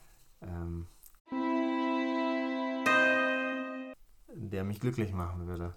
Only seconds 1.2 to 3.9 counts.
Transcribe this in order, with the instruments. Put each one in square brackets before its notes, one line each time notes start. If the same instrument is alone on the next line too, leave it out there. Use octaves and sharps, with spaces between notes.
[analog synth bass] C4 [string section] E4
[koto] C5 D#5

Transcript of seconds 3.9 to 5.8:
der mich glücklich machen würde.